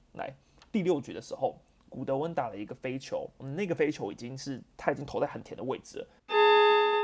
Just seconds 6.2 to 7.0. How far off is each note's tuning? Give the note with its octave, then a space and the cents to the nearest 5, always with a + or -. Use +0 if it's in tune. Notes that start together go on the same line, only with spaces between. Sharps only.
G#4 +10 A5 +35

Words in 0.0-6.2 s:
来第六局的时候，古德温打了一个飞球，那个飞球已经是他已经投在很甜的位置了。